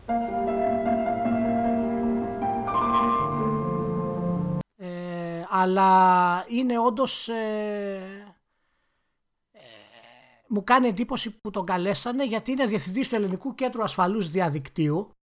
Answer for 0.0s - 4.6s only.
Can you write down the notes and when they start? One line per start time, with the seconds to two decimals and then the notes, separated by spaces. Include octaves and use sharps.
0.08 A#3 F5
0.28 G3
0.47 A#3 E5
0.66 A#2
0.86 A#2 F5
1.05 A#3 F5
1.25 A#2 E5
1.44 A#3
1.64 A#3
1.83 G3
2.02 A#3
2.22 A#2
2.42 A#2 G5
2.61 A#3
2.67 D6
2.74 C6
2.81 A#3 D6
2.93 C6
3.00 A#3
3.19 D3
3.39 A3
3.58 F3
3.77 F3
3.96 F3
4.16 F3
4.36 D3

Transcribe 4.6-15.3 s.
Ε, αλλά είναι όντως. Ε, ε, μου κάνει εντύπωση που τον καλέσανε γιατί είναι διευθυντής του Ελληνικού Κέντρου Ασφαλούς Διαδικτύου,